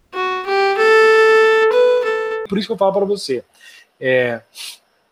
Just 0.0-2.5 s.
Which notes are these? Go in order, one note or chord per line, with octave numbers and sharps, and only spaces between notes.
F#4
G4
A4
B4
A4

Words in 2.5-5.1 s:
por isso que eu falo para você. É,